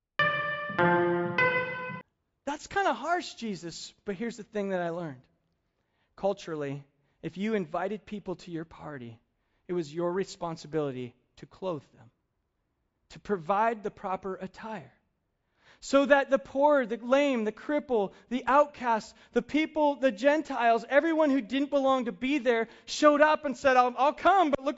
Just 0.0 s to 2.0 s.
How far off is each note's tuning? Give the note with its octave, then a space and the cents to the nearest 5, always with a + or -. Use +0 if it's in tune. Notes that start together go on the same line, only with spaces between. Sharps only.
D5 +5
F3 -5
B4 +35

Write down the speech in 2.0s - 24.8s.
That's kind of harsh, Jesus. But here's the thing that I learned. Culturally, if you invited people to your party, it was your responsibility to clothe them, to provide the proper attire. So that the poor, the lame, the cripple, the outcast, the people, the Gentiles, everyone who didn't belong to be there showed up and said, I'll, I'll come, but look